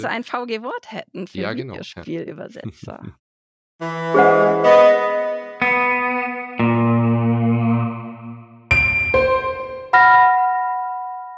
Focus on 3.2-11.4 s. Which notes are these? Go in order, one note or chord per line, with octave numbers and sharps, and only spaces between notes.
E3
G#3 G#4 C5 F#5
B3 D#5
B3
A#2
D7
C5
F#5 B5 F6 A#6